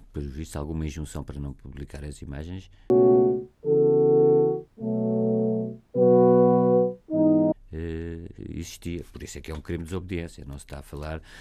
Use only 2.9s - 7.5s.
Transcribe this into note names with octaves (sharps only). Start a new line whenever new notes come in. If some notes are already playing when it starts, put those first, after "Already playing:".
Already playing: C#2 B2 A3 C#4 F#4
C#3 E3 B3 F#4 A4
B2 F#3 A3
B2 F#3 B3 F#4 B4
G#2 E3 B3 D#4